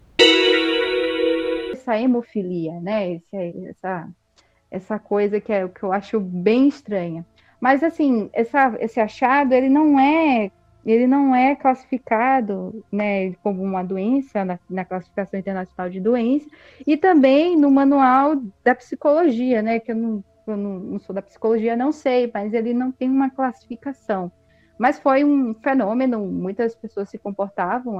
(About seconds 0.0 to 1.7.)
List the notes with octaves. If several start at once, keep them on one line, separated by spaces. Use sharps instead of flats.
E4 F#4 A#4 B4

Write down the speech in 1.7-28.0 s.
essa hemofilia, né? Esse, essa essa coisa que é o que eu acho bem estranha. Mas assim, essa, esse achado ele não é ele não é classificado né, como uma doença na, na, classificação internacional de doença e também no manual da psicologia, né, que eu não, eu não, não sou da psicologia, não sei, mas ele não tem uma classificação. Mas foi um fenômeno, muitas pessoas se comportavam